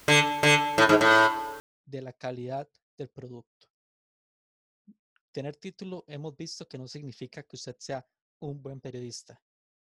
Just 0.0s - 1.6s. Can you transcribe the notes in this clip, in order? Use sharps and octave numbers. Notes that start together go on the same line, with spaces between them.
D3
D3
A2
G#2
A2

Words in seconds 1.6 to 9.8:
de la calidad del producto. Tener título hemos visto que no significa que usted sea un buen periodista.